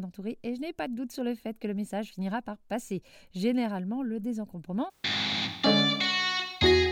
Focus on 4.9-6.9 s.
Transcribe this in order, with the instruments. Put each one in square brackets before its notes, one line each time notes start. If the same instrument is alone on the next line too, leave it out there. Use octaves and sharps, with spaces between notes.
[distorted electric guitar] F2 G#2
[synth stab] D3 G#3 C#4 [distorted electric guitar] D5
[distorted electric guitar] F#4
[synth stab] E2 F#4 A#6 [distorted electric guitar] G#4